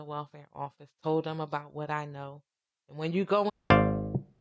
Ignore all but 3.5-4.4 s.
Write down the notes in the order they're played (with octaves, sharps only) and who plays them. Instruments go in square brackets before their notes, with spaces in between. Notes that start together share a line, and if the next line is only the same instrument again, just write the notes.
[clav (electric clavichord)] G#1 C5 D5 F5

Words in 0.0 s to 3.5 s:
welfare office, told them about what I know. And when you go